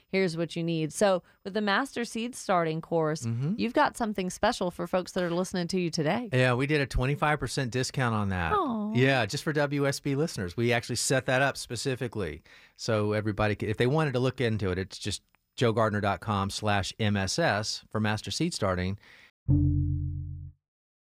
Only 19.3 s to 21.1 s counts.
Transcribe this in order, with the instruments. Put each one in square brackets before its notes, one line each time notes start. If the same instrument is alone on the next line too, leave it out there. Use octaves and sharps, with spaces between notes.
[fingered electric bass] F1 C#3 D4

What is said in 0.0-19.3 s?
Here's what you need. So, with the Master Seed Starting course, you've got something special for folks that are listening to you today. Yeah, we did a 25% discount on that. Aw. Yeah, just for WSB listeners. We actually set that up specifically. So everybody, could, if they wanted to look into it, it's just joegardner.com slash MSS for Master Seed Starting.